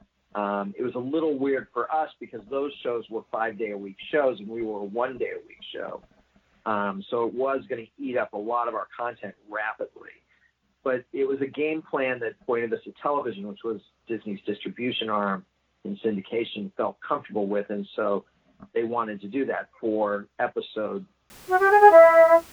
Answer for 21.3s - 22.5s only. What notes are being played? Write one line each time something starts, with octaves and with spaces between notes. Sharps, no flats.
F#4
G4
G#4
G#4
E4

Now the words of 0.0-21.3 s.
Um, it was a little weird for us because those shows were five day a week shows and we were a one day a week show. Um, so it was going to eat up a lot of our content rapidly. But it was a game plan that pointed us to television, which was Disney's distribution arm and syndication felt comfortable with. And so they wanted to do that for episode